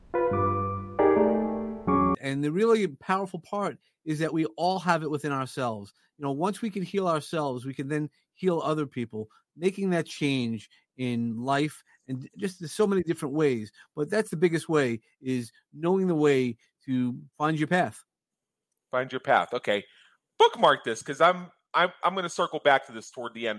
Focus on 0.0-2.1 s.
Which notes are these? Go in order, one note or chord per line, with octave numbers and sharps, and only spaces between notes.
F4 B4
G2 D6
D#4 G4 G#4 A#4 D5
A3
E2 F#3 C#4 G#4 C#6 D6